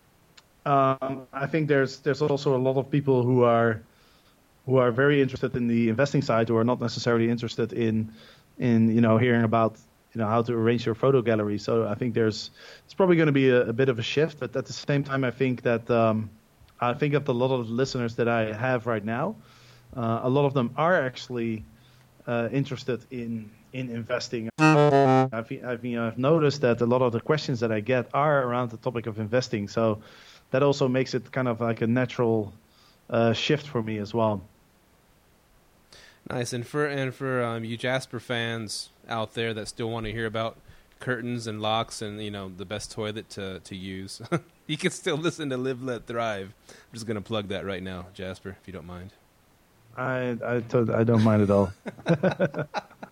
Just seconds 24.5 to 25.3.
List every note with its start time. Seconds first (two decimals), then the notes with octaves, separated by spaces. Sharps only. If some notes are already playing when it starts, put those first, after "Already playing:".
24.60 D#3
24.75 D3
24.91 C#3
25.06 C3